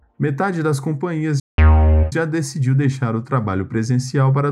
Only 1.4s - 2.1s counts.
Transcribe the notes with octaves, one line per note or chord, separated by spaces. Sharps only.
D#2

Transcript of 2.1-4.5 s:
já decidiu deixar o trabalho presencial para